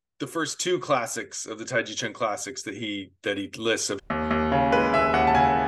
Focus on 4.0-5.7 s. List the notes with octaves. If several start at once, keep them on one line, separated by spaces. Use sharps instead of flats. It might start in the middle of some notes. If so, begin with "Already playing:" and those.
D#2
D#2
C#3
G#3 B4
D#2 E5
D#2 F#5
A5
C#3 G#5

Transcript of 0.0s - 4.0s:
the first two classics of the Taiji Chuan classics that he that he lists of